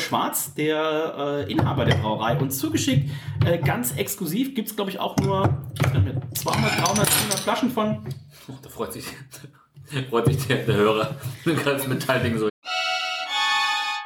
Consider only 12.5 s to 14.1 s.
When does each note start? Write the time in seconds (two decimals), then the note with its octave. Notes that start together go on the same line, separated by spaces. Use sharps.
12.65 E5 F#5 E6 F6
13.29 G#5 A5 C#6 D#6 F#6 A6